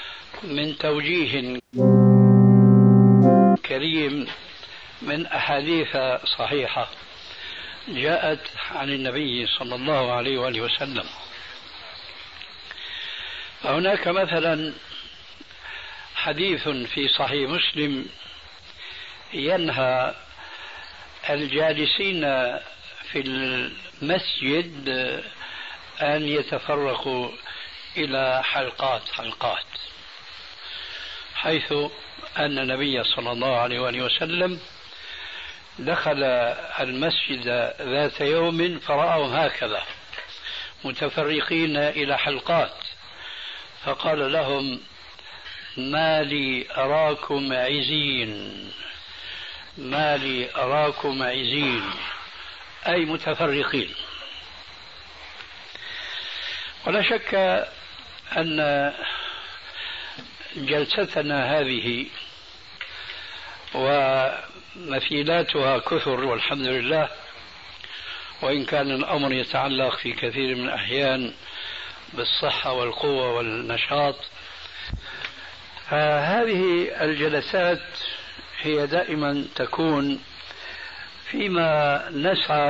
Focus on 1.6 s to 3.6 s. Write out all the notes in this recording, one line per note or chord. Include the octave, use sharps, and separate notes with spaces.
B2 G3 C4
G3 C4 F4